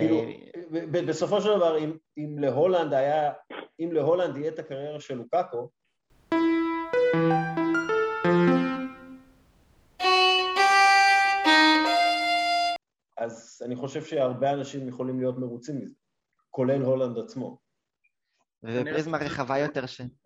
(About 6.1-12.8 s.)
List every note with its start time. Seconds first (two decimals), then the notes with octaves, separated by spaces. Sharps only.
6.32 E4
6.93 B4
7.13 E3
7.30 G5
7.57 E4
7.74 F6
7.89 A4
8.24 F3
8.47 C4
10.00 F#4
10.57 G4
11.45 D#4
11.87 F5